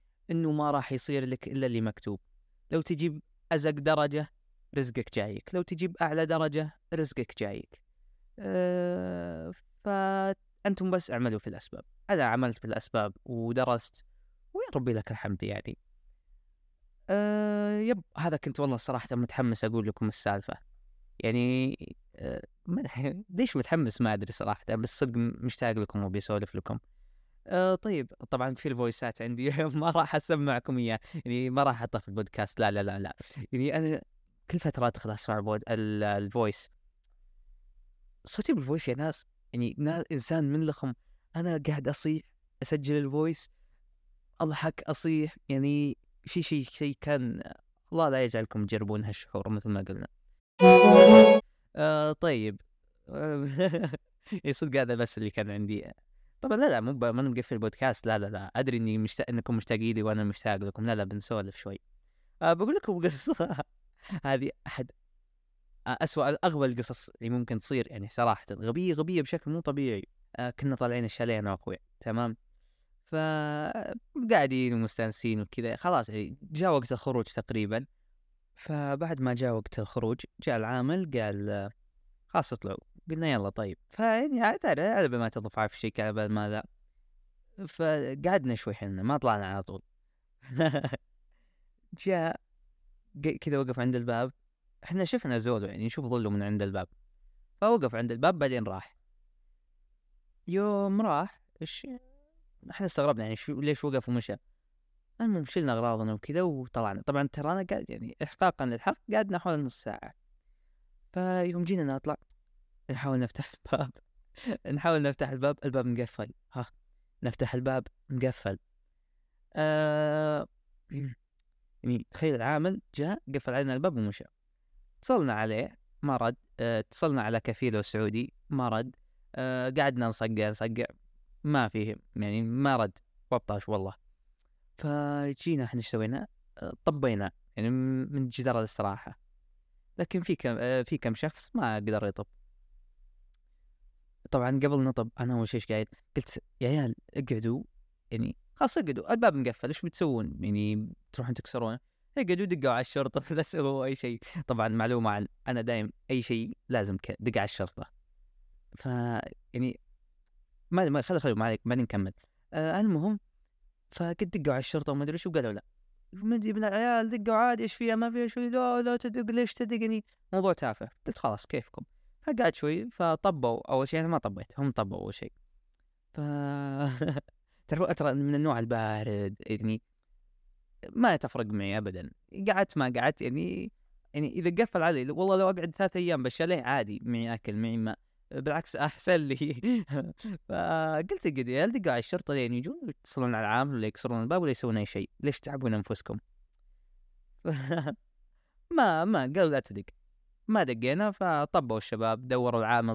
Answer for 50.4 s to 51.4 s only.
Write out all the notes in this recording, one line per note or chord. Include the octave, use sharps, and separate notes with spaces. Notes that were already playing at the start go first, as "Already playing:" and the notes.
F#3 B4
G#3
C#5
A3